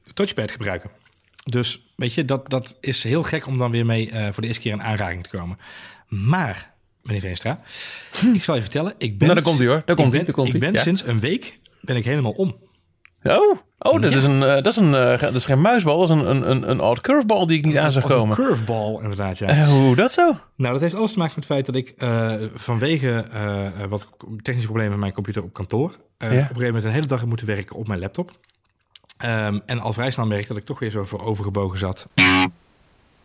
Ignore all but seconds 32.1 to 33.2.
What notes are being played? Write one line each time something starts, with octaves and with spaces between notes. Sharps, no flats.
F#2